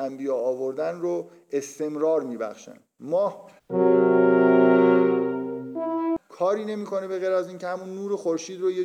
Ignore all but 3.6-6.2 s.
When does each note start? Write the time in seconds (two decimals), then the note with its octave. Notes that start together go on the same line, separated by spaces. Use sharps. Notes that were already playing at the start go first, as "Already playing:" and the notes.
3.72 C3 F#3 A#4
5.76 E4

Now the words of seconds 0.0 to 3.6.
انبیا آوردن رو استمرار میبخشن. ماه